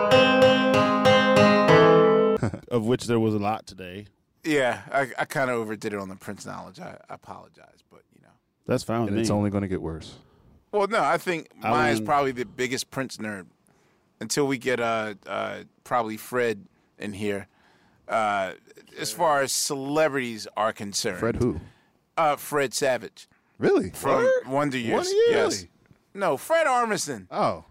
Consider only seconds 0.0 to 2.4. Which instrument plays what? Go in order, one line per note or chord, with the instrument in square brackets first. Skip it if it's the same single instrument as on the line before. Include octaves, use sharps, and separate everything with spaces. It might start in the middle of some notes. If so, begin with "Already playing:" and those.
Already playing: [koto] G#3 [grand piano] B4
[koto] C4
C4
G#3
C4
G#3
[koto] E3 [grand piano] A4 B4